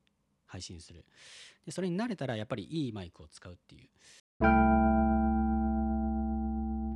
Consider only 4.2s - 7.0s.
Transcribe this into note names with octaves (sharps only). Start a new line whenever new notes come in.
C2 A3 E4 E5 G5 F6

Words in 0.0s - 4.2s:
配信する。でそれに慣れたらやっぱりいいマイクを使うっていう